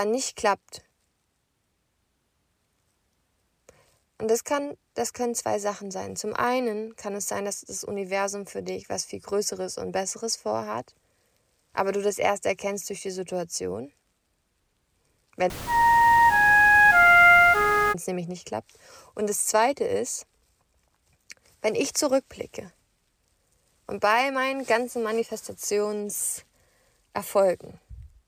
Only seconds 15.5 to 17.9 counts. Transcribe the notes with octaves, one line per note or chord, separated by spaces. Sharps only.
A#5
G#5
F5
G#4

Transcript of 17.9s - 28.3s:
es nämlich nicht klappt. Und das zweite ist, wenn ich zurückblicke und bei meinen ganzen Manifestationserfolgen,